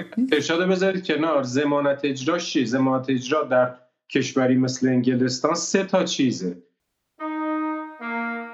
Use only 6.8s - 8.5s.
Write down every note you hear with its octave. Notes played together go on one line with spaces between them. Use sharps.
D#4
A#3